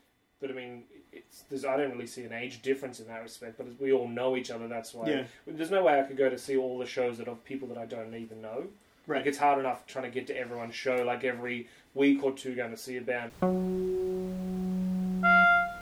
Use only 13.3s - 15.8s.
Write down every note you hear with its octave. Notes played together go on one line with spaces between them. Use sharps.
F#3
F5